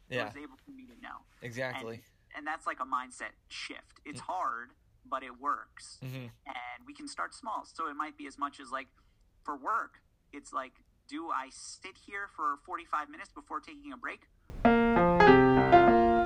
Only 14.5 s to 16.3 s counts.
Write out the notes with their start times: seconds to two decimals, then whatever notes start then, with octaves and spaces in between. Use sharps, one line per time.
14.65 A#3
14.96 F3
15.20 G#4
15.27 C3 G4
15.57 C2
15.72 F4
15.88 A#3